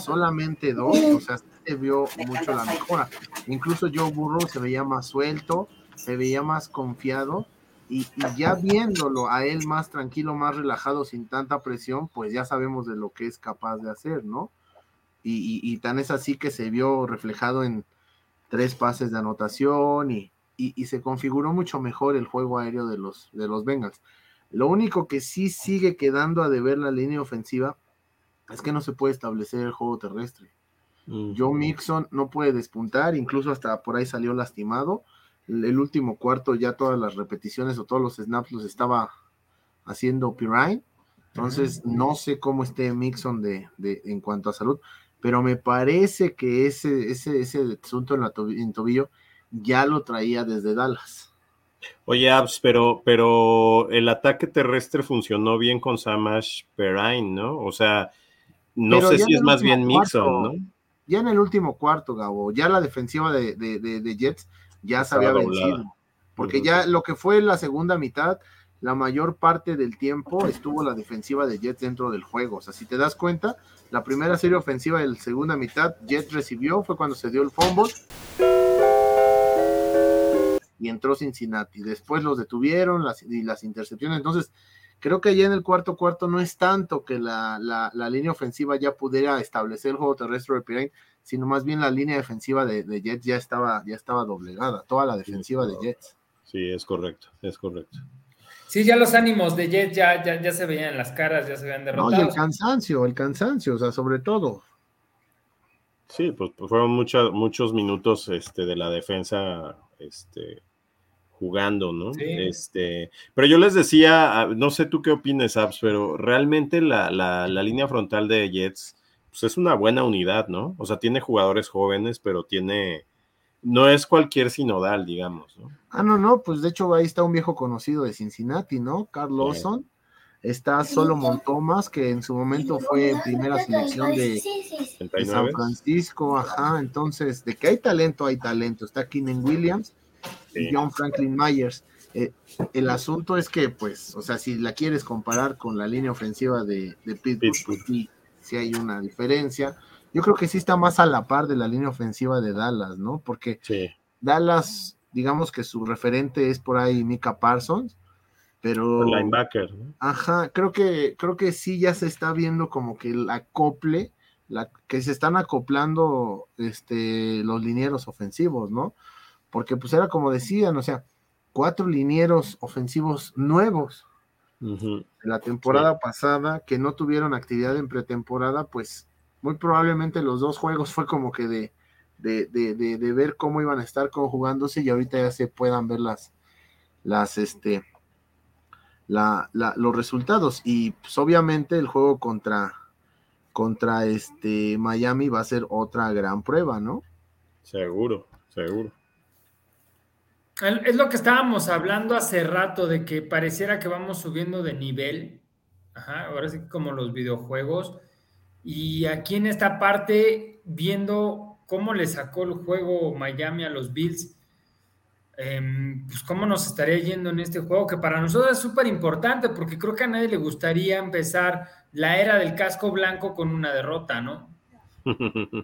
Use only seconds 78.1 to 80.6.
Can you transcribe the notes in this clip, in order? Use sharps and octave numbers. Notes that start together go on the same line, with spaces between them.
F#4 B4 E5
G#4 C5 E5 G5
G#4 C5 E5 G5
E4 G#4 C#5 F5
E4 G#4 C#5 F5
D#4 G4 C5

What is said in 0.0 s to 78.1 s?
solamente dos, o sea, se vio mucho la mejora. Incluso Joe Burrow se veía más suelto, se veía más confiado. Y, ya viéndolo a él más tranquilo, más relajado, sin tanta presión, pues ya sabemos de lo que es capaz de hacer, ¿no? y, tan es así que se vio reflejado en, tres pases de anotación y, y, se configuró mucho mejor el juego aéreo de los, de los Bengals. Lo único que sí sigue quedando a deber la línea ofensiva es que no se puede establecer el juego terrestre. Mm. Joe Mixon no puede despuntar, incluso hasta por ahí salió lastimado. El, el último cuarto ya todas las repeticiones o todos los snaps los estaba haciendo Pirine. Entonces no sé cómo esté Mixon de, de- en cuanto a salud, pero me parece que ese, ese, ese asunto en, la tobi- en tobillo ya lo traía desde Dallas. Oye, Abs, pero, pero el ataque terrestre funcionó bien con Samash Perrine, ¿no? O sea, no Pero sé si es más bien Mixon, ¿no? Ya en el último cuarto, Gabo, ya la defensiva de, de- de- de Jets ya se había vencido. Porque ya lo que fue la segunda mitad, la mayor parte del tiempo estuvo la defensiva de Jets dentro del juego. O sea, si te das cuenta, la primera serie ofensiva de la segunda mitad, Jets recibió, fue cuando se dio el fumble